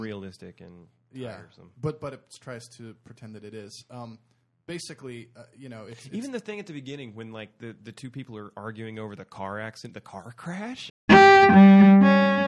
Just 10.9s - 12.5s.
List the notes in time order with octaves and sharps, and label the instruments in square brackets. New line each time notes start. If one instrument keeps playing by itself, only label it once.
[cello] G4
G3
C#4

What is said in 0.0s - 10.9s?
unrealistic, and yeah, tiresome. but but it tries to pretend that it is. Um, basically, uh, you know, it's, it's Even the thing at the beginning when like the, the two people are arguing over the car accident, the car crash.